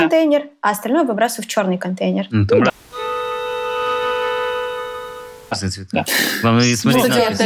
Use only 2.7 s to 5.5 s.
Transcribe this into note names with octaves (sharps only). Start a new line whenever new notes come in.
A4 B4 D#6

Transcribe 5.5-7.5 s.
разные цвета. Да. Главное, не смотреть на да, надпись. да.